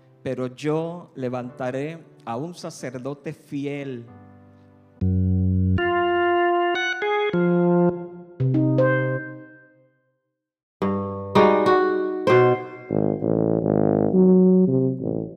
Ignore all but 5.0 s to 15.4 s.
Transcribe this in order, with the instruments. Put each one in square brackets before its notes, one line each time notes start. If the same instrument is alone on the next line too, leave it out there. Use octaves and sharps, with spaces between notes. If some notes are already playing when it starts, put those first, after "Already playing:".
[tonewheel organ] F#2
F4
F#5
G#4
F3
[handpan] C3
D#4
C5
[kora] G2
G3 G#3 D#4 F#4
F#4
B2 C5
[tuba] G#1
A1
G#1
F#3
C3
A1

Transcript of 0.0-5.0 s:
Pero yo levantaré a un sacerdote fiel